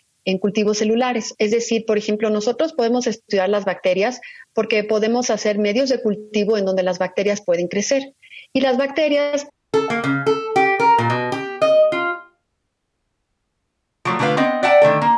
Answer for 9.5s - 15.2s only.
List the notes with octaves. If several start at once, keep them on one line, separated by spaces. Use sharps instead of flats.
A4
A#3
C#3
A4
G4
A#4
A#2
B2
G4
D#5
F4
F3 F#3 A3
D3 A3 F4 A4 B4 F5
B3 C4 D#5
D5 E5 F#5 G5 A5
D3 D#3 A3 A4
A#3